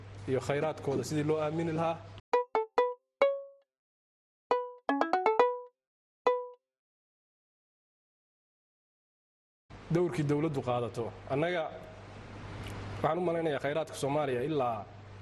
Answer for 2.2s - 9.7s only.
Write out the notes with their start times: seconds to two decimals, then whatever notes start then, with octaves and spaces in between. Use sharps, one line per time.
2.33 B4
2.55 A4
2.78 B4
3.22 C#5
4.51 B4
4.89 C#4
5.01 E4
5.13 F#4
5.26 A4
5.39 B4
6.27 B4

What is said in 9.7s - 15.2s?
dowrkii dowladdu qaadato. Annaga waxaan u malaynayaa khayraadka soomaaliya ilaa